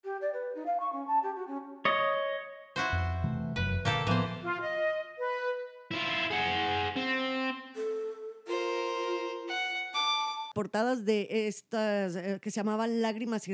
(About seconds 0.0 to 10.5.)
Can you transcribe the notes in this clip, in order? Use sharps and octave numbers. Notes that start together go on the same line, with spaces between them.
G4
D5
B4
D#4
F5
C#6
C#4
A5
G4
F#4
C#4
C#5 D#5
E4 F#4 C5
F2
C3 E3 A3
F1 F#2 B4
A#2 D3 A#3 G4 A4
A2 E3 F3 B3 C5
F4
D#5
B4
E4 F4
G#4 F#5
C4
A4
F4 A#4 C5
F#5
A5 D6